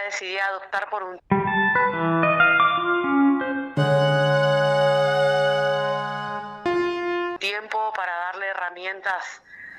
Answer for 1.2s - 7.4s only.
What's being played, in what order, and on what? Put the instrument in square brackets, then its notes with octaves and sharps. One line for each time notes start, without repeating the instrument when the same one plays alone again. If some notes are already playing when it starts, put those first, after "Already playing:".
[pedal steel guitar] G3
A5
B4
E3
D#5
F5
D6
F4
C#4
C5
[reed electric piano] D3 [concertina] G#3 [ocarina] C#5 [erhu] F#5
[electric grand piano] F4